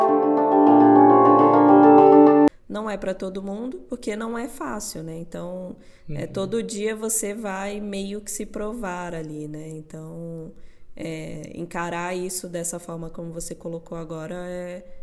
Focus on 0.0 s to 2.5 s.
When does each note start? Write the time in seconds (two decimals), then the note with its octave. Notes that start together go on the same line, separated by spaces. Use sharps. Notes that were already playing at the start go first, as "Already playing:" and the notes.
Already playing: F3 A3 G4
0.08 D3
0.22 D3
0.37 D4
0.52 G3
0.67 A#2
0.80 A#2
0.95 C#4
1.10 F3
1.25 D3
1.39 D3
1.53 A#3
1.68 G3
1.83 A4
1.98 D3
2.12 D4
2.27 D4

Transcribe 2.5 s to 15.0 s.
não é para todo mundo, porque não é fácil, né, então é, uhum. é, todo dia você vai meio que se provar ali, né, então é, encarar isso dessa forma como você colocou agora é